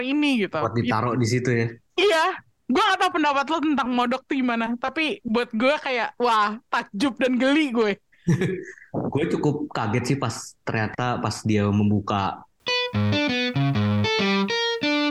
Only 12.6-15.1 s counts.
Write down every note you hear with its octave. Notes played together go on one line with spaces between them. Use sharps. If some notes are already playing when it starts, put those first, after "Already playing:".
B4
G#2
D4
B3
C#3
G#2
A4
G3
A#4
D4